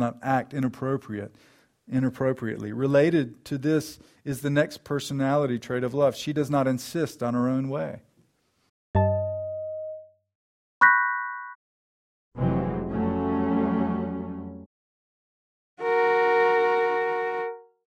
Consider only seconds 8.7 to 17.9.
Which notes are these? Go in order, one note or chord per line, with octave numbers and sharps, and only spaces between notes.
G2 D#5 A5
B5 C#6 F#6 G6 A#6 B6
F1 C3 E3 F#3 G#3 C4
F2 F#3 G3 A3 C#4
F#4 A#4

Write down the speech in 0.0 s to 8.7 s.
not act inappropriate inappropriately. Related to this is the next personality trait of love. She does not insist on her own way.